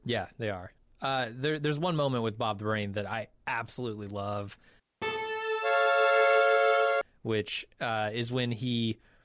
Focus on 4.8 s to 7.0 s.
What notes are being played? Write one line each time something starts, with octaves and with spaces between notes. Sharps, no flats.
A4
C#5 F5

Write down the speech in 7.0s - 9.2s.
which uh, is when he